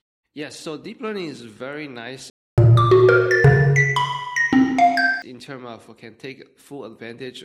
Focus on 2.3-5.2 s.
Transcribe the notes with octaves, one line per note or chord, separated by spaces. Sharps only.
A#2
D6
F#4
A#4
A6
C#3
B6
B5
A#6
C4
F5
G6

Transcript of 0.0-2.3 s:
Yes, so deep learning is very nice